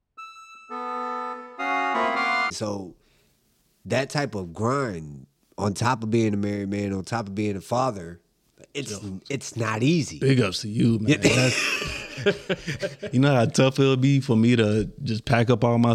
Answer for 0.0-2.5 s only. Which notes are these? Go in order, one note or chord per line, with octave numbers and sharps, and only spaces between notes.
E6
B3 A4
C#4 F#4 F5 D#6
A3 A#3 C4 F4 B5 C#6
F5 F#5 C6 D6 D#6 F6